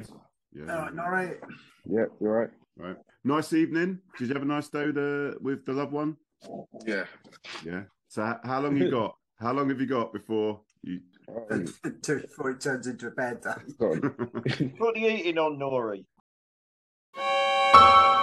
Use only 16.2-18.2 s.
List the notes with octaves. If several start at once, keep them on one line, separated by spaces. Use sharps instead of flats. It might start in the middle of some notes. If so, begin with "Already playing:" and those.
C#5 G5
C#6 E6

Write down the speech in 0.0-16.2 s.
good. Yeah. All right, Knory. Yeah, you all right? Right. Nice evening. Did you have a nice day with the, with the loved one? Yeah. Yeah. So how long you got? How long have you got before you? Before it turns into a bad day. God. Put the eating on, Knory.